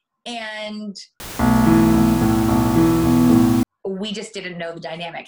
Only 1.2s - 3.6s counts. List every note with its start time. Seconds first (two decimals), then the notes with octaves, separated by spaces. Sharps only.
1.39 B1 A3
1.66 E3
1.94 B1
2.21 A2
2.49 B1
2.76 E3
3.03 B1 B3
3.30 A2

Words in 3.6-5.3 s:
we just didn't know the dynamic.